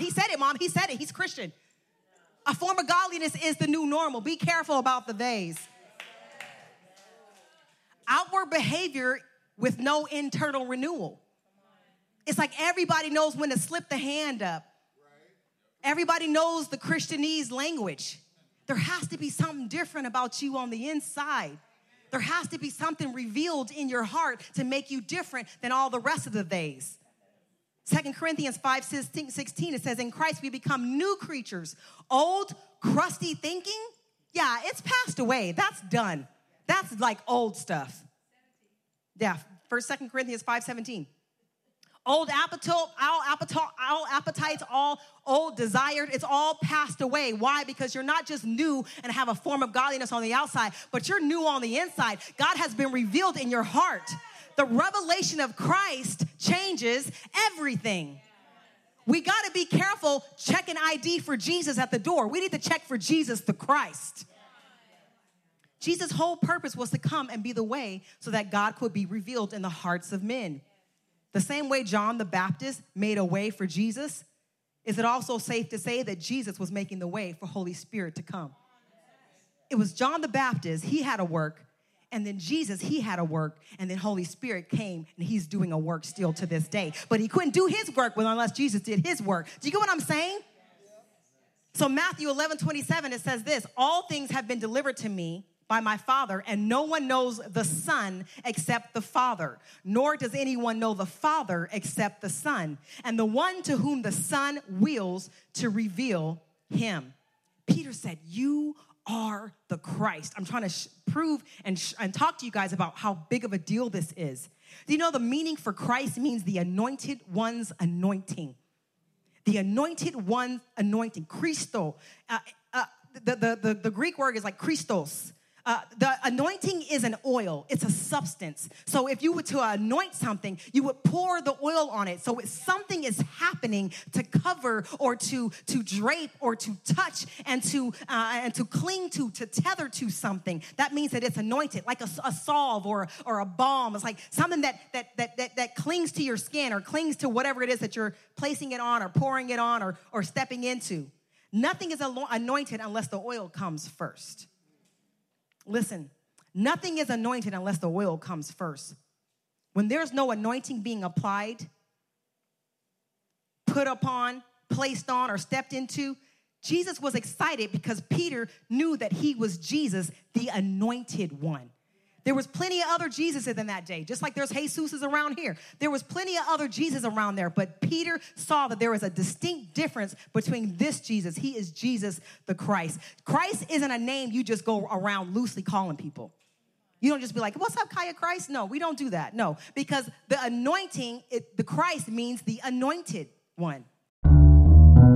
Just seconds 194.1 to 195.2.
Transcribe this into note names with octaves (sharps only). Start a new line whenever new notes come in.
D2
D#2
B2